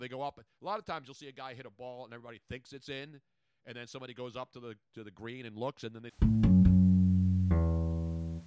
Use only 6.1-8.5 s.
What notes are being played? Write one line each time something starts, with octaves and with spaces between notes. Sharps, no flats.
A2
F#2
F#2
E2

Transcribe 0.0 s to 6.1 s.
They go up. A lot of times you'll see a guy hit a ball and everybody thinks it's in, and then somebody goes up to the to the green and looks, and then they